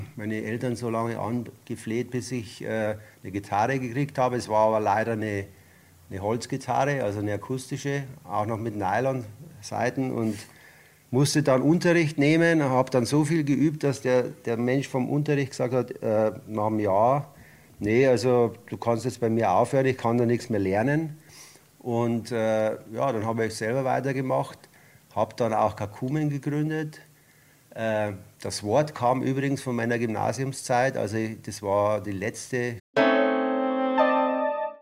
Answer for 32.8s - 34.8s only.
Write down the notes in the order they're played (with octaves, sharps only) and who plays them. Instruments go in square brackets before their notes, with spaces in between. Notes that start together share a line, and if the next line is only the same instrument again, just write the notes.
[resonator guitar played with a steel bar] A3 C#4 D#4 [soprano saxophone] C4 [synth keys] C#5
[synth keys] D5 D#5 A5